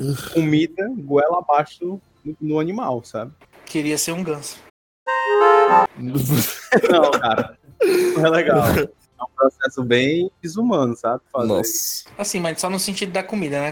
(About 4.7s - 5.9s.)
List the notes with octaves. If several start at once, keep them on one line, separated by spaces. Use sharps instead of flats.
C5 A#5
G#4
F4 A4
F3 G3 C4 A5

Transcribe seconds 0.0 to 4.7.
comida goela abaixo no, no animal, sabe? Queria ser um ganso.